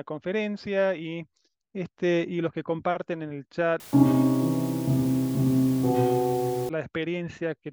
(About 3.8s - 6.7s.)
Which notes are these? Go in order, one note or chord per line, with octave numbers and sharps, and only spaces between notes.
C3 C#4 D#4
E3
C3
C3
B2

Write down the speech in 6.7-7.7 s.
la experiencia que